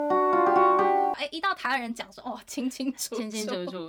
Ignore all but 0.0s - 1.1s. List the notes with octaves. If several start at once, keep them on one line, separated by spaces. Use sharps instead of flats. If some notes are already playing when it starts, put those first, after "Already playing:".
Already playing: D4
F#4
F4
G4
F#4
G4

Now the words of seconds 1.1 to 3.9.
哎、一到台湾人讲说，哦，清清楚楚，清清楚楚。